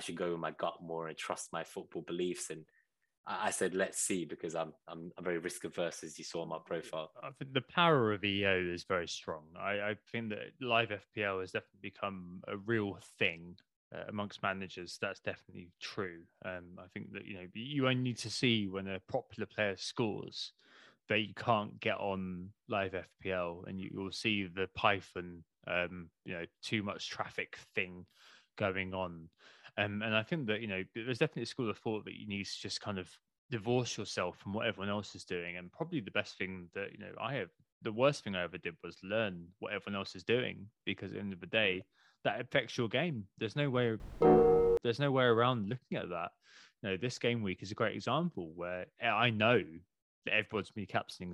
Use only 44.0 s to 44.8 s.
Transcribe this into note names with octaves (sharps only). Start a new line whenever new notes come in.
E3 A3 D4 F#4 A#4